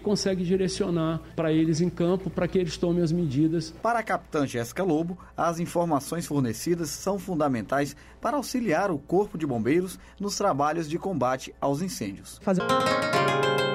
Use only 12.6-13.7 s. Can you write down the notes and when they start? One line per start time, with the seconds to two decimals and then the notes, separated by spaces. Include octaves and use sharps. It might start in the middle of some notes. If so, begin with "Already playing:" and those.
Already playing: A#2 F3 G#3 A#3
12.69 C4
12.80 C4
12.86 C#4 D#4
13.02 D#4
13.13 C#3 G3 F4
13.28 G#4
13.43 C5
13.58 C5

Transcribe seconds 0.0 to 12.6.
consegue direcionar para eles em campo para que eles tomem as medidas. Para a capitã Jéssica Lobo, as informações fornecidas são fundamentais para auxiliar o Corpo de Bombeiros nos trabalhos de combate aos incêndios. Fazer